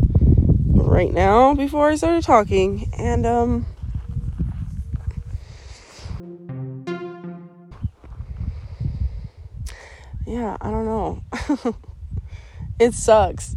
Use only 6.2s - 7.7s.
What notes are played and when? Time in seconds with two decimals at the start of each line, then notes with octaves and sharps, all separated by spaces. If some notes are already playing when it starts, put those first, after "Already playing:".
Already playing: F3
6.49 C3
6.87 F3 F4
7.24 F3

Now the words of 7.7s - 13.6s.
yeah, I don't know. it sucks.